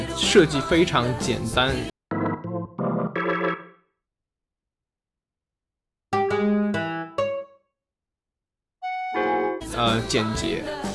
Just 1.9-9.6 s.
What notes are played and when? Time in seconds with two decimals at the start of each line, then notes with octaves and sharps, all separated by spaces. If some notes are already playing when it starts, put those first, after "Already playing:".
2.11 G#2 D#3 F3 A3 B3 E4
2.44 A2 F3
2.78 C3 E3 F3 G3 G#3 A#3
3.16 F3 E4 G4 A4 C#5
6.13 G4
6.31 G#3
6.74 E3
7.18 C#5
8.82 F#5
9.15 B1 A#3 E4 F#4 G#4 C5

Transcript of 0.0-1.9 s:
设计非常简单，